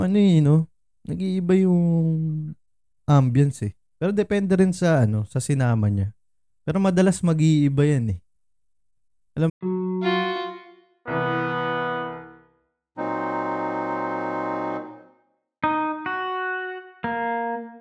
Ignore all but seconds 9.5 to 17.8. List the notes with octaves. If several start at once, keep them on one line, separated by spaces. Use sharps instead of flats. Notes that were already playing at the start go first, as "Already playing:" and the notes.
F#3
F4 F#4
C2 E3 B3
A#2 F#3 C4 D#4
D#4
F#4
A#3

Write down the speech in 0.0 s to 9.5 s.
ano eh, no? Nag-iiba yung ambience eh. Pero depende rin sa ano, sa sinama niya. Pero madalas mag-iiba yan eh. Alam